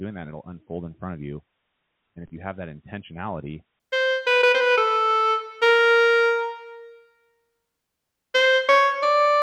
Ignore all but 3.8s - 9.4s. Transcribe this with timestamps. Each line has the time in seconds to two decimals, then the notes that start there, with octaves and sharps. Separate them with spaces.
3.93 C5
4.27 B4
4.43 B4
4.54 C5
4.61 B4
4.77 A4
5.62 A#4
8.35 C5
8.69 C#5
9.03 D5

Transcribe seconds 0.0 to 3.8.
doing that. It'll unfold in front of you. And if you have that intentionality